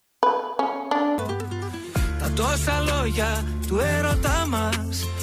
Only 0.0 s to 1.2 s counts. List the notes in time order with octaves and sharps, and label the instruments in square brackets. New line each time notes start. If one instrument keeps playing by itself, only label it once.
[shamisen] B4
C#4
D4